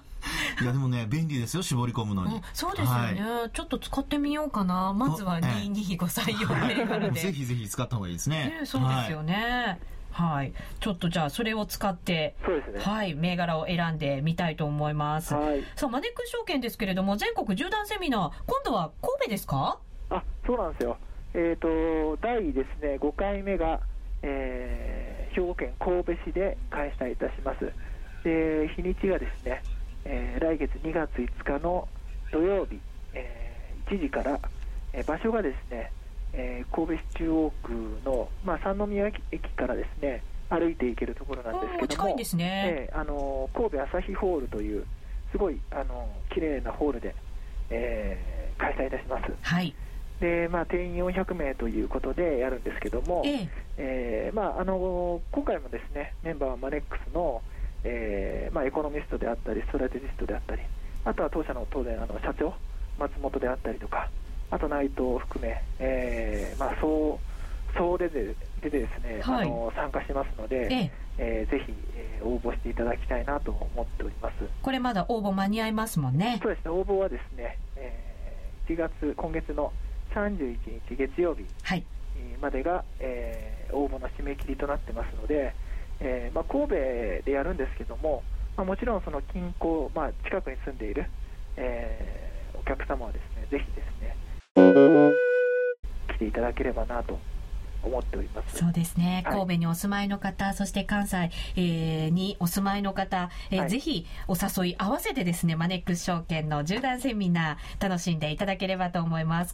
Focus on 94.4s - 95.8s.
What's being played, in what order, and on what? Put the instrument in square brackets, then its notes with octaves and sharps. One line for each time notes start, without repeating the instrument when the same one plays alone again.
[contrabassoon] F#2 [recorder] B4
[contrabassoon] C#3
E3
D3